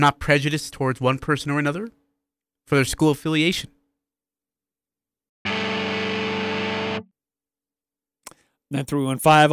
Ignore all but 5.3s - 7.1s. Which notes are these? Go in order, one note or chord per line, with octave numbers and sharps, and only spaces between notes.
G2 A3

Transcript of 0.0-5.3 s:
not prejudiced towards one person or another for their school affiliation.